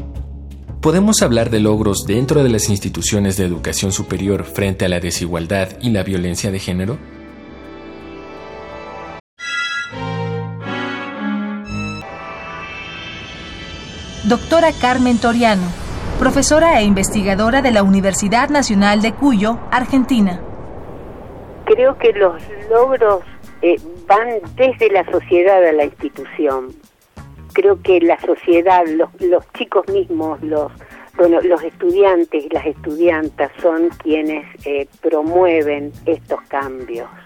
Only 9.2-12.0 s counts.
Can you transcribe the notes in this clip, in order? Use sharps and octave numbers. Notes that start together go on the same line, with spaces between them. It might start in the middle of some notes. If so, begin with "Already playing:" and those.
E6 F6 G#6 B6
A1 C4 A#4
G3 B3 C#4 D4 F#4 C#5
G#3 C#4 D4
G#1 D#3 E6